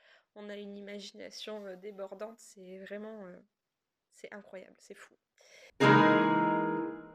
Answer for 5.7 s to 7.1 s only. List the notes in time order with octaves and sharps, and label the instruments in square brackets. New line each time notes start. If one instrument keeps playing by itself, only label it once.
[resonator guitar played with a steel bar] E3 G#3 A#3 D#4 G#4 A#4